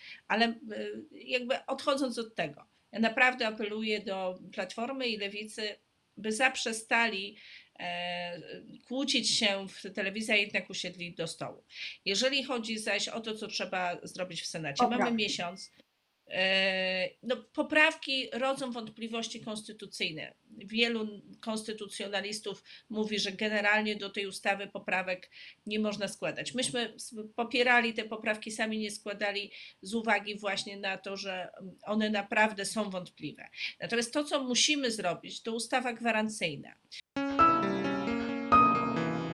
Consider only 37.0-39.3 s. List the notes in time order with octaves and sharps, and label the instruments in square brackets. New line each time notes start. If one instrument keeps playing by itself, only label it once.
[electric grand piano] C#4
[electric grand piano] E4 [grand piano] E6
[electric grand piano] G3
C#4
A#3
C#4
[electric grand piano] A#3 [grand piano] D#6
[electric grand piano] A#3
E3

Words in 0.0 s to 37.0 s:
ale jakby odchodząc od tego, naprawdę apeluję do Platformy i Lewicy, by zaprzestali kłócić się w telewizji, a jednak usiedli do stołu. Jeżeli chodzi zaś o to, co trzeba zrobić w Senacie, mamy miesiąc E, no, poprawki rodzą wątpliwości konstytucyjne. Wielu konstytucjonalistów mówi, że generalnie do tej ustawy poprawek nie można składać. Myśmy popierali te poprawki, sami nie składali z uwagi właśnie na to, że one naprawdę są wątpliwe. Natomiast to, co musimy zrobić, to ustawa gwarancyjna,